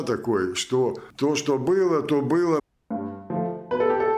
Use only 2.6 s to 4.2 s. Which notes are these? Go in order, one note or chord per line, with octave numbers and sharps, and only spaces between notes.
G2
F3 A3
B2 B4
A4
G4
A4